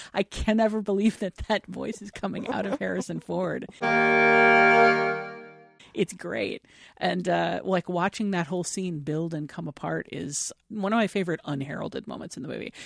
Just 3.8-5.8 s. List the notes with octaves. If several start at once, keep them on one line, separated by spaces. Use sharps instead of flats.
D#3 G3 A#3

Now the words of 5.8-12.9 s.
It's great. And uh, like watching that whole scene build and come apart is one of my favorite unheralded moments in the movie.